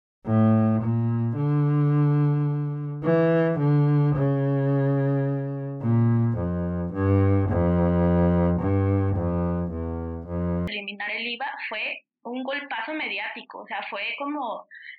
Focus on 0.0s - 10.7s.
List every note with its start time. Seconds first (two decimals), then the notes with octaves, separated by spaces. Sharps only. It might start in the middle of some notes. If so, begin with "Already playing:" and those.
0.25 A2
0.81 A#2
1.36 D3
3.04 E3
3.59 D3
4.15 C#3
5.82 A#2
6.38 F2
6.93 G2
7.49 F2
8.59 G2
9.16 F2
9.71 E2
10.27 F2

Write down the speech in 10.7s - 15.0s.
eliminar el IVA fue un golpazo mediático, o sea, fue como